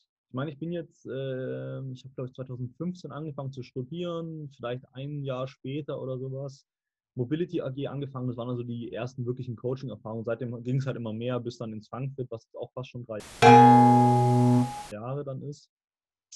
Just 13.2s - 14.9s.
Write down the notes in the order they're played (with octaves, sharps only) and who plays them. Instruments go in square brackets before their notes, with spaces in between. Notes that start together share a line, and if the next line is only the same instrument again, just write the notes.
[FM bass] B2 [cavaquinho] G#4 [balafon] A#4 F5 F#5